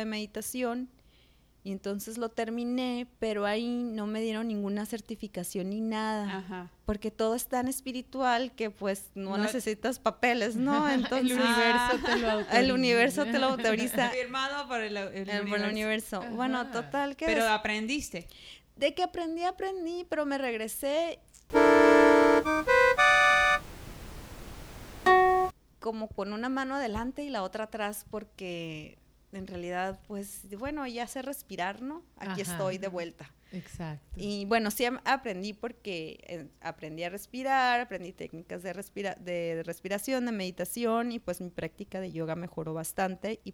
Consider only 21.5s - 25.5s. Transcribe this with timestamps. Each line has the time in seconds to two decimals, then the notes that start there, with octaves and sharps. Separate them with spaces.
21.54 D4 E4 A4 A#4
22.45 D#4 D6
22.68 B4 C5
22.98 D5 F#5 D6 D#6
25.06 F#4